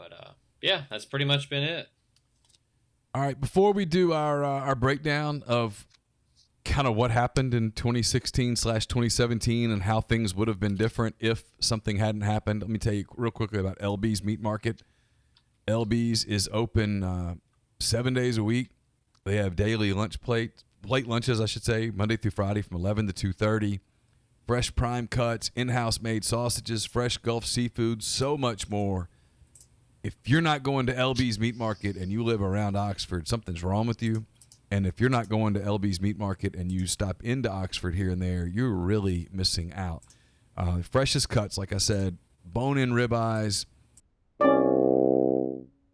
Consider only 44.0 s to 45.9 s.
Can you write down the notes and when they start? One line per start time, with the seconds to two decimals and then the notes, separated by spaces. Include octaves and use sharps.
44.41 C2 C#4 D5